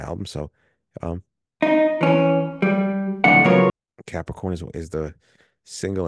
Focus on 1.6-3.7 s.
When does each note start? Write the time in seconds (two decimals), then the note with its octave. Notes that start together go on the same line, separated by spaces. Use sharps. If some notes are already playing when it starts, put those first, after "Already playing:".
1.62 D#4
2.01 E3 C#4
2.62 G3
3.24 B1 F2 A2 D3 A3 F#5
3.44 C#3 F#3 B3 F4 A#4 C#5